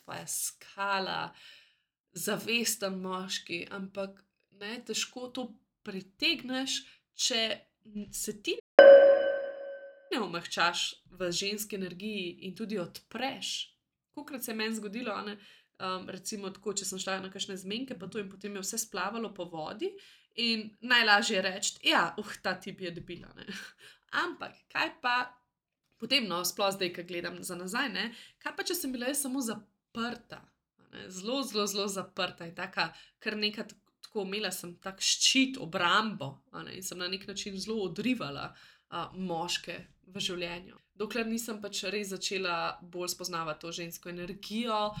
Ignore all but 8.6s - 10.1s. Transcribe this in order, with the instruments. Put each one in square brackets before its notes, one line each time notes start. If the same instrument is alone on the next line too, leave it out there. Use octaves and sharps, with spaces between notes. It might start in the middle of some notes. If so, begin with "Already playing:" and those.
[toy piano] C#5